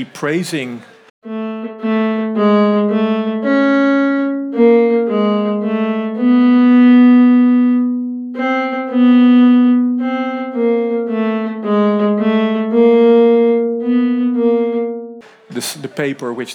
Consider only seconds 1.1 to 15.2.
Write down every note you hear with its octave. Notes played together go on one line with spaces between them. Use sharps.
A3
A3
G#3
A3
C#4
A#3
G#3
A3
B3
C4
B3
C4
A#3
A3
G#3
A3
A#3
B3
A#3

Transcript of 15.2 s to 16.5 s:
this, the paper which